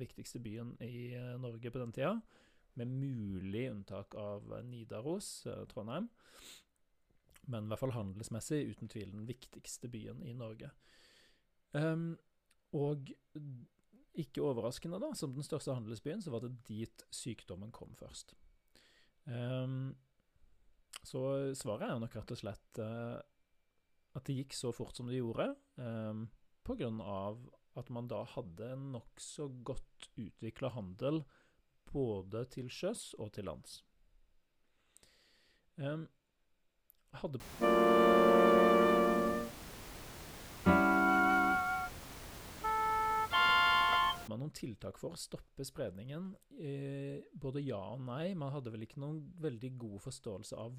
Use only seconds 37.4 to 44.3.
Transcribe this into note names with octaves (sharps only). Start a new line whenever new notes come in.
F#3 A3 A#3 C#4 F4 D5
G3 C#4 E4 F#5 C#6 F6
A4
F5 A5 C6 C#6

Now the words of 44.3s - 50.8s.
man noen tiltak for å stoppe spredningen? Eh, både ja og nei. Man hadde vel ikke noen veldig god forståelse av